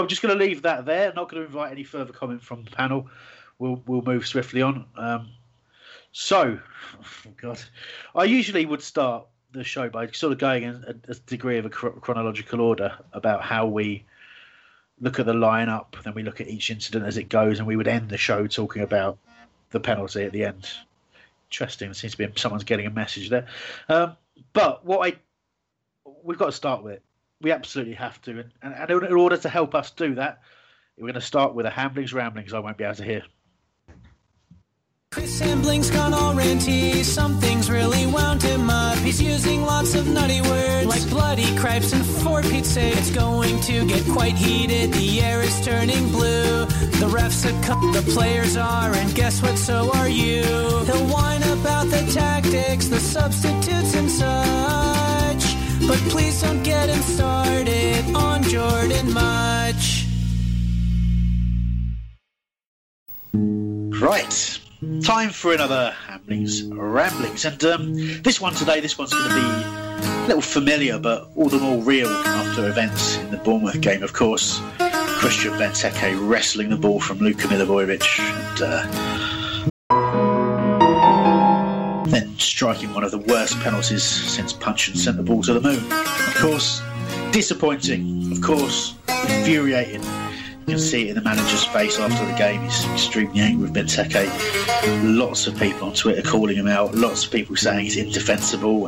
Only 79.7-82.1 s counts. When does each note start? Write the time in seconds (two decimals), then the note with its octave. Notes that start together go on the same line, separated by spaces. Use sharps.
79.90 B2 B5
80.13 G#3 B3
80.36 B2
80.58 G#3 B3
80.80 E3 A#5
81.02 G3 C4 A5
81.25 E3 G#5